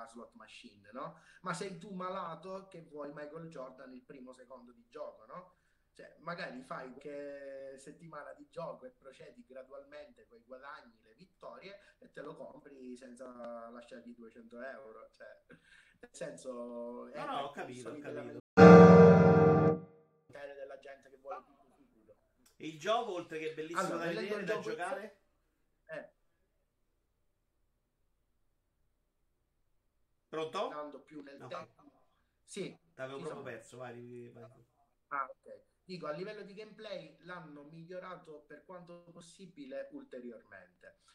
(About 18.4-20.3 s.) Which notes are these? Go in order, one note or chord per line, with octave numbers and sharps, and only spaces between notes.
F#2 A2 D#3 F3 G3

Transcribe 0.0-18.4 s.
la slot machine, no? Ma sei tu malato che vuoi Michael Jordan il primo secondo di gioco, no? Cioè, magari fai qualche settimana di gioco e procedi gradualmente con i guadagni, le vittorie e te lo compri senza lasciargli 200 euro. Cioè, nel senso, è no, no, ho capito, ho capito.